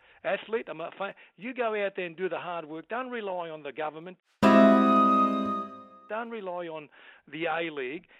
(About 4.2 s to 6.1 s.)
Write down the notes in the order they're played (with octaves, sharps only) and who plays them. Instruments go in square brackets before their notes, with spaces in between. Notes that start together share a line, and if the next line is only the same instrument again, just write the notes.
[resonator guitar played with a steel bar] G3 E4 F#4 [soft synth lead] G#3 [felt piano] C4 [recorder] D#6